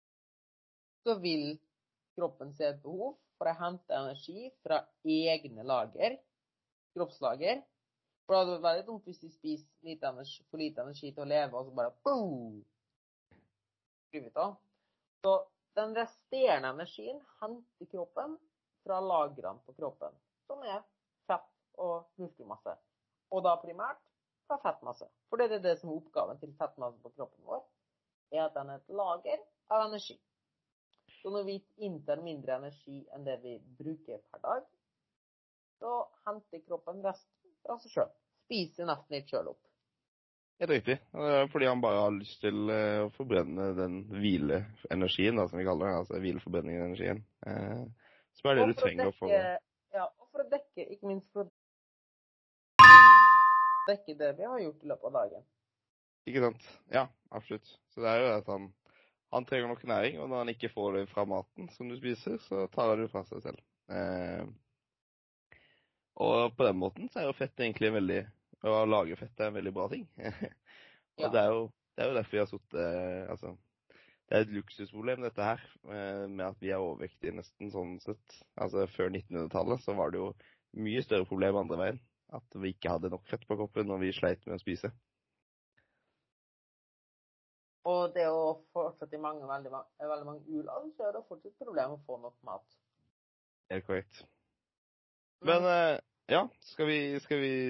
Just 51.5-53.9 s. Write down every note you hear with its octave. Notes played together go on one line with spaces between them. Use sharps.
C6 D#6 A6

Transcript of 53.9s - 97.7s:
dekke det vi har gjort i løpet av dagen. Ikke sant. Ja, absolutt. Så det er jo at han, han trenger nok næring, og når han ikke får det fra maten som du spiser, så tar han det fra seg selv. Eh, og på den måten så er jo fett egentlig en veldig å lage fett er en veldig bra ting. og ja. det, er jo, det, er jo, derfor vi har sittet eh, Altså, det er et luksusproblem dette her, eh, med at vi er overvektige nesten sånn sett. Altså før 1900-tallet så var det jo mye større problem andre veien. At vi ikke hadde nok fett på kroppen når vi sleit med å spise. Og det å fortsatt i mange, veldig, veldig mange u-land, så er det fortsatt et problem å få nok mat. Helt korrekt. Men eh, ja, skal vi, skal vi